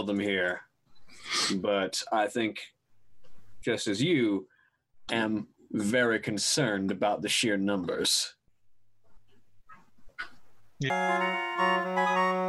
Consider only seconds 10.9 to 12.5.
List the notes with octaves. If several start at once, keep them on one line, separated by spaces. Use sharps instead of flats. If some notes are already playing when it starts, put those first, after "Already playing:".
Already playing: F#3 F5 G#5
F4
F#5 A#5
F4
F#3 A#5 C#6
F#3
G#5 B5
F#3 D#6
A#5 C#6